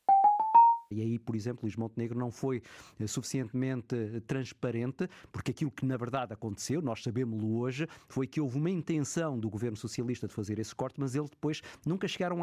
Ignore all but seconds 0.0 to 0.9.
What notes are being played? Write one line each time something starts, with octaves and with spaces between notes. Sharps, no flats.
G5
G#5
A5
A#5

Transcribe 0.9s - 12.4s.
E aí, por exemplo, Luís Montenegro não foi eh, suficientemente eh, transparente, porque aquilo que na verdade aconteceu, nós sabemos-lo hoje, foi que houve uma intenção do governo socialista de fazer esse corte, mas ele depois nunca chegaram